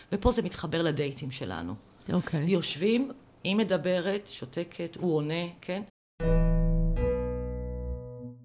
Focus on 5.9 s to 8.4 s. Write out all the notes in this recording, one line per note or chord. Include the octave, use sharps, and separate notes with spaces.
D1 E3 D#5
B1 B2